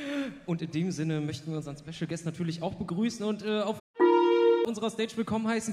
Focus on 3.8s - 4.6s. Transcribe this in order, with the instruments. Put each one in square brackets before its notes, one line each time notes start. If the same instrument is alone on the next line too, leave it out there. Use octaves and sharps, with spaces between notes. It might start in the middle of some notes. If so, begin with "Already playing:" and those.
[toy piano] D#4 F4 [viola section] A#4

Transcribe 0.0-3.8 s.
Und in dem Sinne möchten wir unseren Special Guest natürlich auch begrüßen und äh, auf